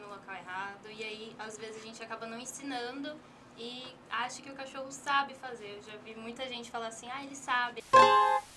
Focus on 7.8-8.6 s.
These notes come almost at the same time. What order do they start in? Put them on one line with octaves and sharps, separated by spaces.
C5 G#5 A5 G#4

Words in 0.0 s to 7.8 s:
no local errado e aí às vezes a gente acaba não ensinando e acha que o cachorro sabe fazer. Eu já vi muita gente falar assim: "Ah, ele sabe,